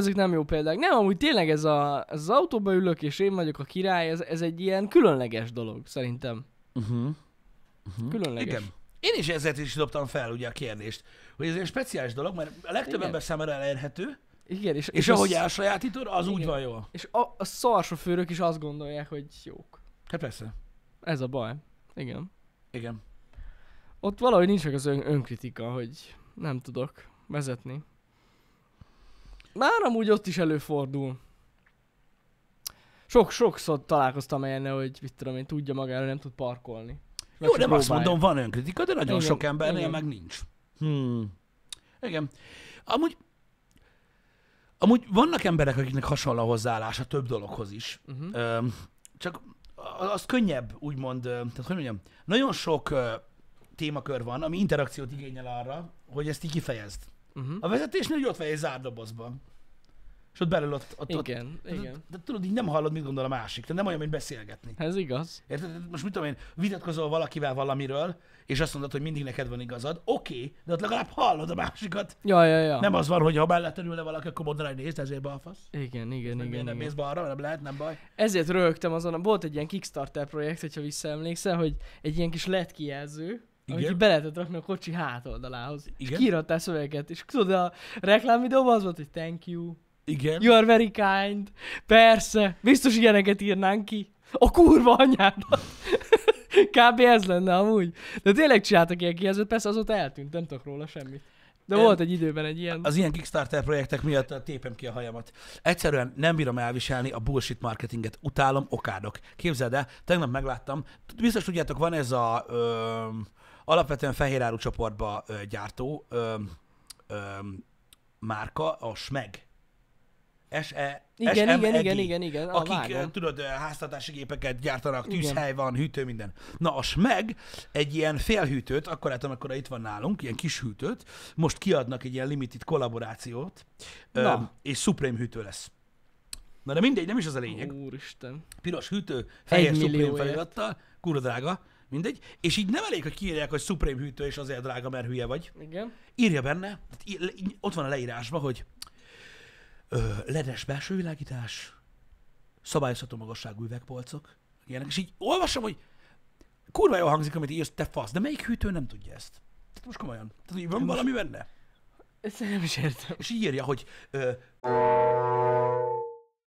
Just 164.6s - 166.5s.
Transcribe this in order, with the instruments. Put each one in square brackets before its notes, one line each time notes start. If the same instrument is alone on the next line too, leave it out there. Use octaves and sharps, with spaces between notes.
[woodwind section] B2 [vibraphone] A#4 A5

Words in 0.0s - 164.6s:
ezek nem jó példák. Nem, amúgy tényleg ez, a, ez az autóba ülök, és én vagyok a király, ez, ez egy ilyen különleges dolog, szerintem. Uh-huh. Uh-huh. Különleges. Igen. Én is ezért is dobtam fel ugye a kérdést, hogy ez egy speciális dolog, mert a legtöbb ember számára elérhető, Igen, és, és, az- ahogy elsajátítod, az úgy Igen. van jó. És a, a szarsofőrök is azt gondolják, hogy jók. Hát persze. Ez a baj. Igen. Igen. Ott valahogy nincs meg az ön, önkritika, hogy nem tudok vezetni. Már amúgy ott is előfordul. Sok, sokszor találkoztam ilyennel, hogy mit tudom én, tudja magára, nem tud parkolni. Jó, nem azt mondom, van önkritika, de nagyon Igen, sok embernél igen. meg nincs. Hmm. Igen. Amúgy, amúgy vannak emberek, akiknek hasonló a hozzáállása több dologhoz is. Uh-huh. Öm, csak az könnyebb, úgymond, ö, tehát hogy mondjam, nagyon sok ö, témakör van, ami interakciót igényel arra, hogy ezt így kifejezd. Uh-huh. A vezetésnél, ott vagy egy zárt dobozban. És ott belül ott, ott, ott Igen, de, igen. de tudod, így nem hallod, mit gondol a másik. Tehát nem olyan, mint beszélgetni. Ez igaz. Érted? Most mit tudom én, vitatkozol valakivel valamiről, és azt mondod, hogy mindig neked van igazad. Oké, okay, de ott legalább hallod a másikat. Ja, ja, ja. Nem az van, hogy ha mellett ülne valaki, akkor mondaná, hogy nézd, ezért balfasz. Igen, igen, Meg igen, nem igen. mész balra, nem lehet, nem baj. Ezért röhögtem azon, volt egy ilyen Kickstarter projekt, hogyha visszaemlékszel, hogy egy ilyen kis LED kijelző, Igen. így be lehetett rakni a kocsi hátoldalához. Igen. És kiírattál szövegeket, és tudod, a reklám videóban az volt, hogy thank you, Igen. you are very kind, persze, biztos ilyeneket írnánk ki. A kurva anyádat! Kb. ez lenne amúgy. De tényleg csináltak ilyen kijelzőt, persze azóta eltűnt, nem tudok róla semmit. De Em, volt egy időben egy ilyen. Az ilyen Kickstarter projektek miatt tépem ki a hajamat. Egyszerűen nem bírom elviselni a bullshit marketinget. Utálom, okádok. Képzeld el, tegnap megláttam, biztos tudjátok, van ez a ö, alapvetően fehéráru csoportba ö, gyártó ö, ö, márka, a SMEG. S-E, Igen, SMEG, igen, igen, igen, igen, a akik, vágom. tudod, háztartási gépeket gyártanak, Igen. tűzhely van, hűtő, minden. Na, a SMEG egy ilyen félhűtőt, akkor hát, amikor itt van nálunk, ilyen kis hűtőt, most kiadnak egy ilyen limited kollaborációt, Na. és Supreme hűtő lesz. Na de mindegy, nem is az a lényeg. Úristen. Piros hűtő, fehér Supreme felirattal, kurva drága, mindegy. És így nem elég, hogy kiírják, hogy Supreme hűtő, és azért drága, mert hülye vagy. Igen. Írja benne, tehát í- ott van a leírásban, hogy ö, ledes belső világítás, szabályozható magasságú üvegpolcok, ilyenek, és így olvasom, hogy kurva jól hangzik, amit írsz, te fasz, de melyik hűtő nem tudja ezt? Tehát most komolyan. Tehát így van Most- valami benne? Ezt nem is értem. És így írja, hogy ö,